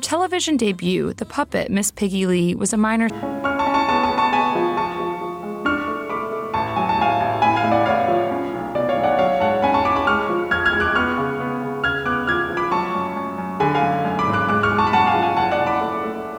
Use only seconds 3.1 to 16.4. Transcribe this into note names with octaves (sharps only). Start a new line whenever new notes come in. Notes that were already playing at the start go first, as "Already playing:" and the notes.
Already playing: C#2 A2
C#4
C#4 C#6 F6
A5 C#6
C#4
A5 C#6
B3 A5 C#6
A5 C#6
B3
A5 C#6
B3 G#5 B5
F3
F3 A5 C#6
F3
F3
G#3
D4 C#6 F6
A3
A3 B5 D6
A3
A1 A5 C#6
F#3 G#5
A5
A1 F5 G#5
A1
A2 G#5 B5
F5 G#5
A2
D5 F#5
A1 C#5 F5
F3
C#4
B1
B2 D5
C#5 F5
B1
D5 F#5
F#3 C#5 F5
G#2 F#5 A5
C#4 G#5 B5
A5 C#6
C#4 B5 D6
B5 D6
G#3 C#6 F6
F3
F2 F6 G#6
F6 G#6
G#3
D6 F#6
B3 C#6 F6
C#3
B3
C#3
C#3 F6 G#6
B3 D6 F#6
F3 F6 G#6
F3
B5 D6
F#3 A5 C#6
F#2
F#2
F#2
D3 G#5 B5
F5 G#5
F#2
F#2
B5 D6
G#1
D6 F#6
G#3 D6 F#6
C#6 F6
G#3
A5 C#6
B5
F#2 F#5 A5
F5 G#5
F3
F5 G#5
F#1 F#5 A5
D5 F#5
F#1
B5 D6
A3
A3